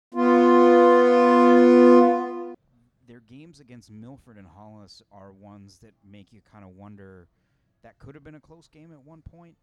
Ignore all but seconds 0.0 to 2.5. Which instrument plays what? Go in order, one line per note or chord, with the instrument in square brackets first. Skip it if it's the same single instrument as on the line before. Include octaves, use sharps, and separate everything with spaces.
[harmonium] B3 F4